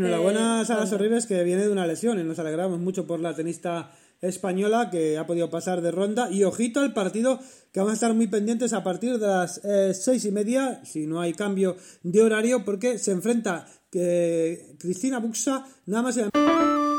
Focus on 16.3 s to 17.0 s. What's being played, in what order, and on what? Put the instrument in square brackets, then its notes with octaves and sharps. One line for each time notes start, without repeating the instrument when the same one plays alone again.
[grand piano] D4 [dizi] D6
[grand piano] E4
[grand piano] D4 [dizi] E6
[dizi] D6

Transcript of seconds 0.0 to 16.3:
Enhorabuena a Sara. Sorribes que viene de una lesión y nos alegramos mucho por la tenista española que ha podido pasar de ronda. Y ojito al partido que vamos a estar muy pendientes a partir de las eh, seis y media si no hay cambio de horario porque se enfrenta que Cristina Buxa nada más y nada